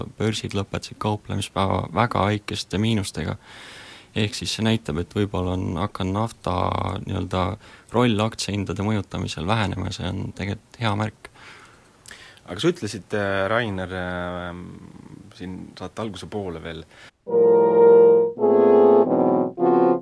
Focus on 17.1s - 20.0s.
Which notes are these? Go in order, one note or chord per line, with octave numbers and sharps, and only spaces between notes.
A2 F3 G3 A#4
A#2 A3 B3 C4 G#4
G#2 B2 E3 F#3 B3 C4
C#3 F3 B3 C4 F4 F#4